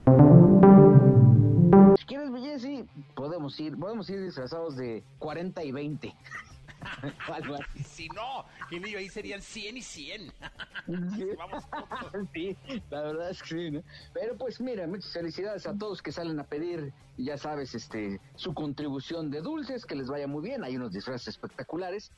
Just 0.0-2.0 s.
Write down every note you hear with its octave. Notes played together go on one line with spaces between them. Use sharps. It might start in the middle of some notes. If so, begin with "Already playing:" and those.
C3
D3
F3
G3
G3
D3
C3
A2
D3
F3
G3